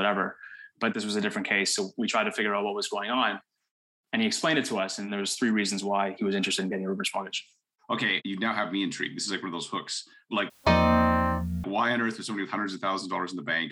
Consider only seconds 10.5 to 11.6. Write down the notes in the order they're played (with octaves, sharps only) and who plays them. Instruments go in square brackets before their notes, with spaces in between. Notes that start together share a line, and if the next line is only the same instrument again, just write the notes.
[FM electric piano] E2 F3 A#3 [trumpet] C4 [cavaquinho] D#4 D5 D#5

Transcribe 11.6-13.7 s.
why on earth would somebody with hundreds of thousands of dollars in the bank,